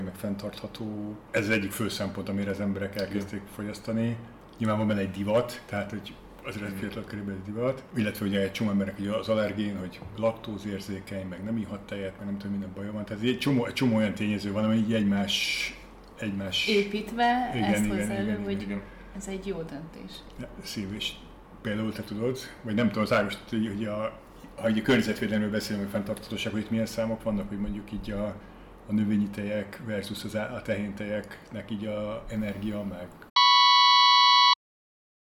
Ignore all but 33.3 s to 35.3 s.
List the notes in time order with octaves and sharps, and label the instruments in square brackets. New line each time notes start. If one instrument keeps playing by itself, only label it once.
[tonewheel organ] B5 C#6